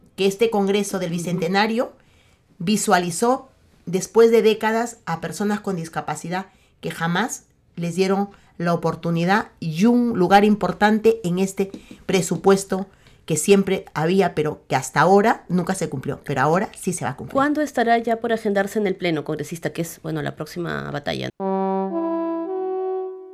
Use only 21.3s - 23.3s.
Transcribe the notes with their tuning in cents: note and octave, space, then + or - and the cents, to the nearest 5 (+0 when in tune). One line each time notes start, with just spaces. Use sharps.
G3 -35
E4 +10
F#4 +25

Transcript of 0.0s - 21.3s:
que este Congreso del Bicentenario visualizó después de décadas a personas con discapacidad que jamás les dieron la oportunidad y un lugar importante en este presupuesto que siempre había, pero que hasta ahora nunca se cumplió, pero ahora sí se va a cumplir. ¿Cuándo estará ya por agendarse en el Pleno, congresista, que es, bueno, la próxima batalla,